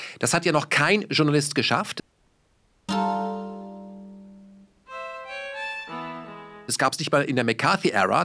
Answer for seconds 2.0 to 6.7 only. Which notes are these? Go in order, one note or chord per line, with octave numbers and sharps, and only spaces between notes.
G3 D#4 F4 A4
C5 E5
C#5 G5
A5
E3 B3
G#3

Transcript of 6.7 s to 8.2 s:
Das gab es nicht mal in der McCarthy-Ära.